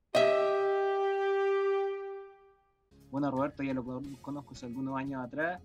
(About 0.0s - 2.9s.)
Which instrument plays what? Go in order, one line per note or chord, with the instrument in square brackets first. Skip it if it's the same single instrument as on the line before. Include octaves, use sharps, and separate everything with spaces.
[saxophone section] G4 [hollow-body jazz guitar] D#5 E5